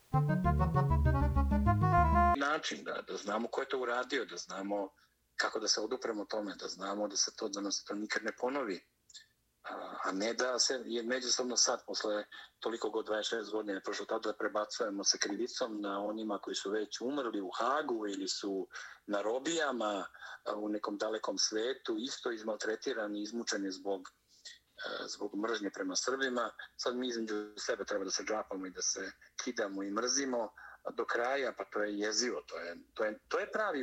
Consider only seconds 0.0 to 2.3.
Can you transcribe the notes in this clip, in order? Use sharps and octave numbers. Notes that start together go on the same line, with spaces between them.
D3 C4
F#3 D#4
D2 F4
E3 F#3 F#4
C#3 F#3 F#4
D2 E4
C3 D#4
C#4
C#2 D4
C#2 C#4
G#3 D4
G#2 F4
D#3 F#4
D2 F4
E4
G#3 F4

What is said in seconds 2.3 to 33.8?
način, da, da znamo ko je to uradio, da znamo kako da se odupremo tome, da znamo da se to, da nas to nikad ne ponovi a ne da se je međusobno sad, posle toliko god 26 godina prošlo tada da prebacujemo sa krivicom na onima koji su već umrli u Hagu ili su na robijama u nekom dalekom svetu, isto izmaltretirani, izmučeni zbog, zbog mržnje prema Srbima. Sad mi između sebe treba da se džapamo i da se kidamo i mrzimo, do kraja, pa to je jezivo, to je, to je, to je pravi